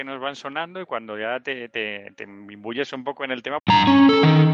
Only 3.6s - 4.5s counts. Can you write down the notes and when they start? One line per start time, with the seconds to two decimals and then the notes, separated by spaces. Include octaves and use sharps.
3.68 G2 A#5
3.87 C#4
4.09 A4
4.23 D#3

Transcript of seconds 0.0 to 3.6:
nos van sonando y cuando ya te, te, te, imbuyes un poco en el tema,